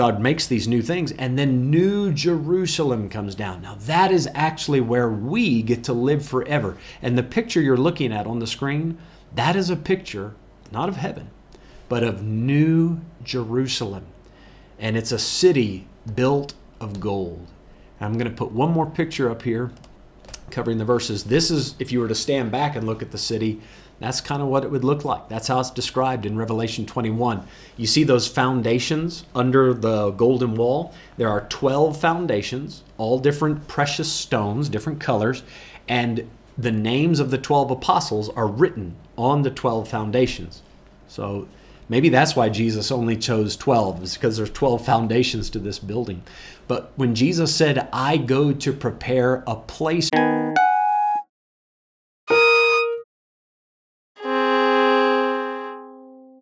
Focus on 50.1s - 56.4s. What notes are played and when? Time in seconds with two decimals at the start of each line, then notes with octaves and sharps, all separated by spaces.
50.13 D#3 B3 G#5
50.56 F#5 G#5
52.30 A#4 D#6
54.21 C4 G#4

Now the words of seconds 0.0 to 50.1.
God makes these new things, and then New Jerusalem comes down. Now, that is actually where we get to live forever. And the picture you're looking at on the screen, that is a picture, not of heaven, but of New Jerusalem. And it's a city built of gold. I'm going to put one more picture up here covering the verses. This is, if you were to stand back and look at the city, that's kind of what it would look like. That's how it's described in Revelation 21. You see those foundations under the golden wall? There are 12 foundations, all different precious stones, different colors, and the names of the 12 apostles are written on the 12 foundations. So maybe that's why Jesus only chose 12, is because there's 12 foundations to this building. But when Jesus said, I go to prepare a place